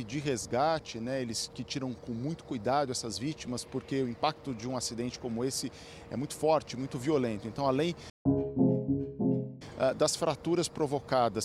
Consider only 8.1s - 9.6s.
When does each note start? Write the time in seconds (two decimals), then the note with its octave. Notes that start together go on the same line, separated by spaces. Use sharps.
8.25 C#2
8.56 C3 F3 G#3
8.88 C#2
9.19 C3 F3 G#3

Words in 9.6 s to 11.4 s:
uh, das fraturas provocadas